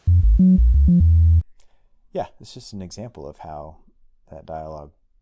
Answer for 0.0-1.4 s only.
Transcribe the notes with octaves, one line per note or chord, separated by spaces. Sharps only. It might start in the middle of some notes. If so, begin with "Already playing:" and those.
F2
G#1
F#3
A#1
C#2
F3
E2